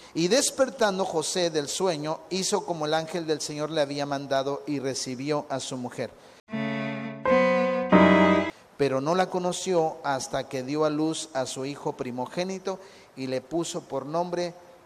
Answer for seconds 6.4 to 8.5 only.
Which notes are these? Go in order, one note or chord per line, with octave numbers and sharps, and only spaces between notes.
C#3 A3
F#3 B3 C5
F#2 G3 D#4 E4 G#4